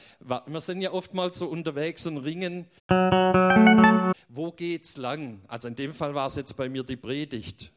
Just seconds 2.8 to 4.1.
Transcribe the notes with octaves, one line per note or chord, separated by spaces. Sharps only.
F#3
F#3
F#3
G5
A3
F#5
F#3
A5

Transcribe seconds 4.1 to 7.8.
wo geht's lang? Also in dem Fall war es jetzt bei mir die Predigt.